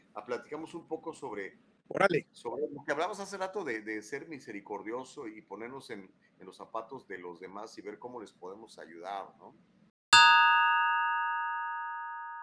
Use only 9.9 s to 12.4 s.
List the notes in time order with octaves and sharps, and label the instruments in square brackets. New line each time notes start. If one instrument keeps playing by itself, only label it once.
[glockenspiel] A#5 D#6 F#6 G#6 E7 F7